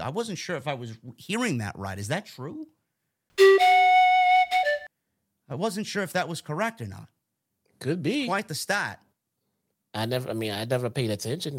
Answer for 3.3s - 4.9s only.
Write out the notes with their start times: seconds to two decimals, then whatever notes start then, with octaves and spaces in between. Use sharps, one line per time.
3.39 G4
3.59 F#5
4.51 F#5
4.64 D5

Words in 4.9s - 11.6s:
I wasn't sure if that was correct or not. Could be. Quite the stat. I never, I mean, I never paid attention.